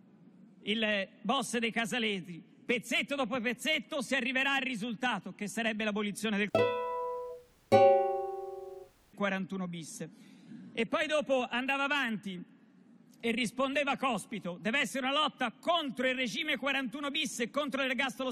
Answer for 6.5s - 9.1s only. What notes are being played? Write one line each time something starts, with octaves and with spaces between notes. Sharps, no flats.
B4 E5
F#4 G4 C#5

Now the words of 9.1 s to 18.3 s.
41 bis. E poi dopo andava avanti e rispondeva Cospito, deve essere una lotta contro il regime 41 bis e contro l'ergastolo